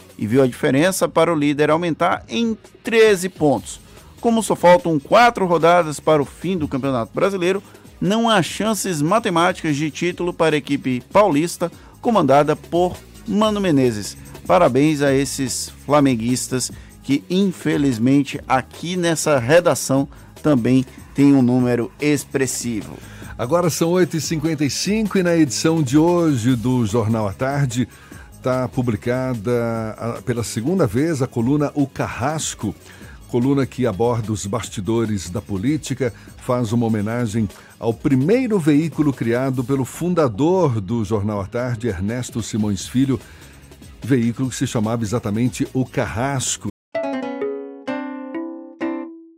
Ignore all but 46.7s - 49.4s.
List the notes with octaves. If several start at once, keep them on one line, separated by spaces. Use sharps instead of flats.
D4 E5
C#4
C4
B3 C#4
G#4
C4 D4 C5
E4
C4 D4 E4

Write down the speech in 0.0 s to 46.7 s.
e viu a diferença para o líder aumentar em 13 pontos. Como só faltam quatro rodadas para o fim do Campeonato Brasileiro, não há chances matemáticas de título para a equipe paulista comandada por Mano Menezes. Parabéns a esses flamenguistas que, infelizmente, aqui nessa redação também tem um número expressivo. Agora são 8h55 e na edição de hoje do Jornal à Tarde está publicada pela segunda vez a coluna O Carrasco, coluna que aborda os bastidores da política, faz uma homenagem ao primeiro veículo criado pelo fundador do Jornal à Tarde, Ernesto Simões Filho, veículo que se chamava exatamente O Carrasco.